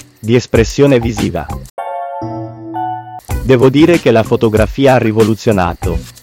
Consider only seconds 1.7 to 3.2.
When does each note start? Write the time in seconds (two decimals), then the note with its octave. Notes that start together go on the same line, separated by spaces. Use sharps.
1.78 C#5 F5 G5 A5
2.22 A#2 E4
2.74 F#5 A5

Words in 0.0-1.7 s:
di espressione visiva.